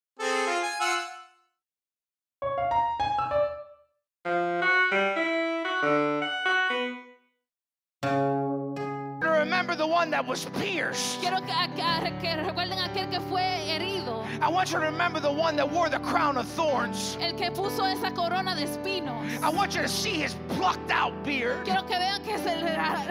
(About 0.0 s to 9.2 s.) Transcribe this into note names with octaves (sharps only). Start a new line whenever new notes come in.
C4 G#4 A4
F4
G#5
F4 F#5 E6
C#5
F5
A#5
G#5
E6
D5
F3
F#4
G3
E4
F#4
D3
F#5
F#4
B3
C#3
G#4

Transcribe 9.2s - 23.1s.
to remember the one that was pierced. Quiero que, a- que- recuerden aquel que fue herido, I want you to remember the one that wore the crown of thorns. el que puso esa corona de espinos. I want you to see his plucked out beard. Quiero que vean que se le ar-